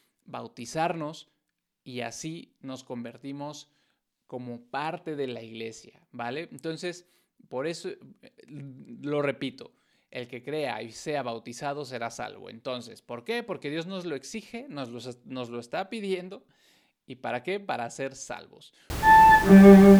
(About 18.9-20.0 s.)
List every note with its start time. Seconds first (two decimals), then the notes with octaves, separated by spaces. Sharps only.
19.04 A5
19.46 G3